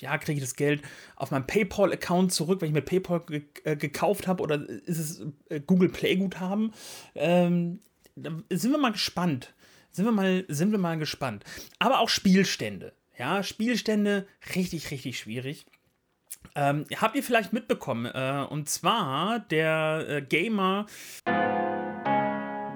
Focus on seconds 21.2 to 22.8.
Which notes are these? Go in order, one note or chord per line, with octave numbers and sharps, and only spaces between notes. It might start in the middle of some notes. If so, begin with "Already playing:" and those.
G#2 F3 B3 F4
C#3 G#3 C#4